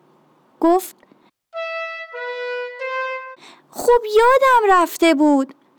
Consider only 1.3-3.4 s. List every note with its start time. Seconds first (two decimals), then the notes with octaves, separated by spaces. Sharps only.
1.55 E5
2.14 B4
2.81 C5